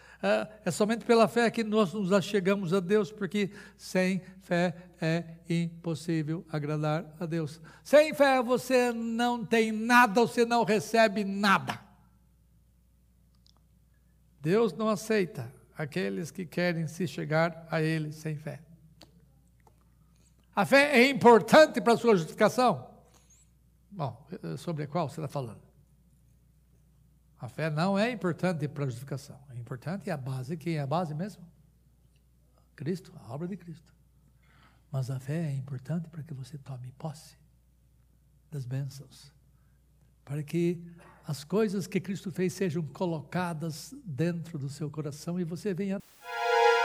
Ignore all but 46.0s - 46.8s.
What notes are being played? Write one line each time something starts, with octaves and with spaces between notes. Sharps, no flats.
A#4 B4 F5 G#5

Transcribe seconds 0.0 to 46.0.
É, é somente pela fé que nós nos achegamos a Deus, porque sem fé é impossível agradar a Deus. Sem fé você não tem nada, você não recebe nada. Deus não aceita aqueles que querem se chegar a Ele sem fé. A fé é importante para a sua justificação? Bom, sobre a qual você está falando? A fé não é importante para a justificação. É importante a base. Quem é a base mesmo? Cristo, a obra de Cristo. Mas a fé é importante para que você tome posse das bênçãos. Para que as coisas que Cristo fez sejam colocadas dentro do seu coração e você venha a